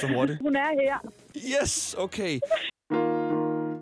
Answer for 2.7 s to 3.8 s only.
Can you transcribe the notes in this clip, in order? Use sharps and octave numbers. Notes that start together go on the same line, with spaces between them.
D#3 A#3 F4
D#3 A#3 F4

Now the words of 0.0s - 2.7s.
så hurtigt. Hun er her. Yes, okay.